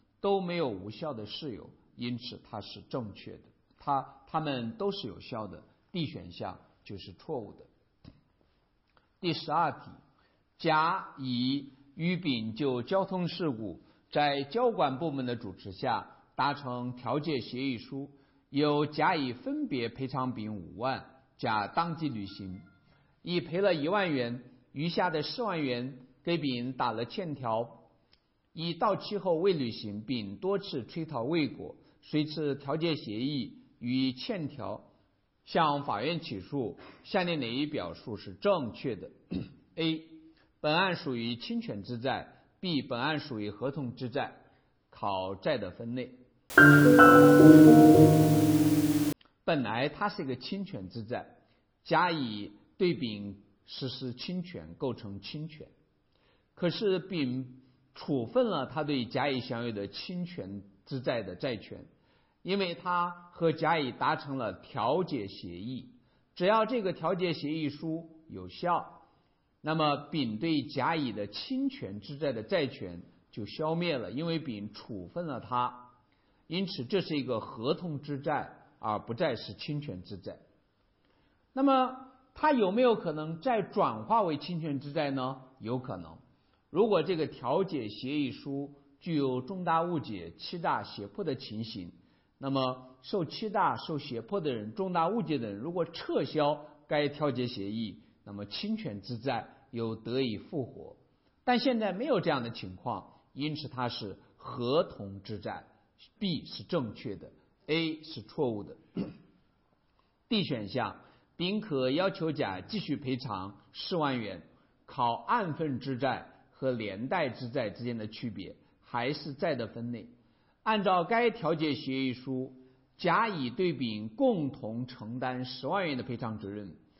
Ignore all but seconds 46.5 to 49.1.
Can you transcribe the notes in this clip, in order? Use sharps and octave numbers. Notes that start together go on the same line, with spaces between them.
D3 F6 G6
B3
E6 F#6
D3
D#3
A#3
D#3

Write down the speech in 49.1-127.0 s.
本来它是一个侵权之债，甲乙对丙实施侵权，构成侵权。可是丙处分了他对甲乙享有的侵权之债的债权，因为他和甲乙达成了调解协议，只要这个调解协议书有效，那么丙对甲乙的侵权之债的债权。就消灭了，因为丙处分了他，因此这是一个合同之债，而不再是侵权之债。那么，它有没有可能再转化为侵权之债呢？有可能。如果这个调解协议书具有重大误解、欺诈、胁迫的情形，那么受欺诈、受胁迫的人、重大误解的人，如果撤销该调解协议，那么侵权之债又得以复活。但现在没有这样的情况。因此，它是合同之债，B 是正确的，A 是错误的。D 选项，丙可要求甲继续赔偿四万元。考按份之债和连带之债之间的区别，还是债的分类。按照该调解协议书，甲乙对丙共同承担十万元的赔偿责任，